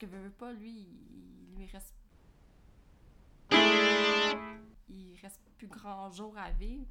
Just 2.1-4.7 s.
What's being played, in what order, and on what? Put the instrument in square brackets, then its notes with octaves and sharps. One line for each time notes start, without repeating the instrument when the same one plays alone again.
[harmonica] G#3 [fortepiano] A3 E4 G#4 [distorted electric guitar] D4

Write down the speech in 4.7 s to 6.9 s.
il reste plus grand jour à vivre.